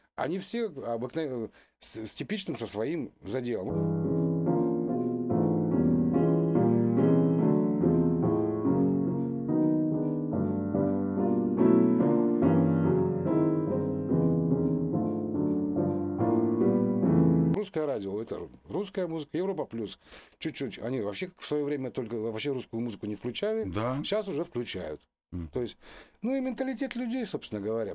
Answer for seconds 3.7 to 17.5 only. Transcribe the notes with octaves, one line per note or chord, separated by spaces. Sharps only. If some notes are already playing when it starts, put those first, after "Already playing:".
Already playing: G2 E3 G#3
C3 E3 G#3 C#4
D3 F3 A#3 C#4 F4
B2 G#3 C4 F4
G#2 E3 A3 D4 F4
E2 B2 G3 A#3 C#4
E3 G#3 C#4 F4
A#2 G3 A#3
C3 E3 G#3 C#4
D3 F#3 A3
E2 C3 F3 G#3
A2 F3 G#3
F#2 C#3 F#3 A#3 C#4
C#3 F3 A#3
D#3 F#3 B3 D#4
D#3 G#3 B3 D4
G2 D3 F#3 A3
G2 D3 G3 B3 D4
B2 G3 A#3 D4 F4
B2 F#3 A3 C#4 E4
D3 F3 A#3 D4 F4
G2 E3 G3 A#3 C#4
F#2 C#3 F#3
D#3 G#3 C4 E4
G2 D#3 G#3 C4
F2 C#3 E3 G#3 B3
E2 C3 D#3 G#3 C#4
G#2 F3 A3 D4 F4
F#2 D3 F#3 A3 D4
G2 D3 F3
A2 F3 A#3 D4 F4
A#2 G3 B3
F2 C#3 E3 A3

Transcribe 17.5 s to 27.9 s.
Русское радио, это русская музыка, Европа плюс. Чуть-чуть. Они вообще в свое время только вообще русскую музыку не включали. Да. Сейчас уже включают. Mm. То есть, ну и менталитет людей, собственно говоря.